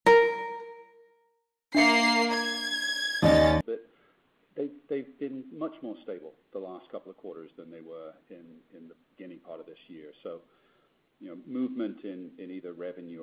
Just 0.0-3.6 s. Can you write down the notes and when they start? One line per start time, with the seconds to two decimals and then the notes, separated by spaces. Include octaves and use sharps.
0.06 A#4
1.75 A#3 D4 E5 C7 C#7
2.31 G#6
3.22 D#2 C#4 D5 D#5 A6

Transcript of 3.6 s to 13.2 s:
bit, they've been much more stable the last couple of quarters than they were in the beginning part of this year. So, you know, movement in either revenue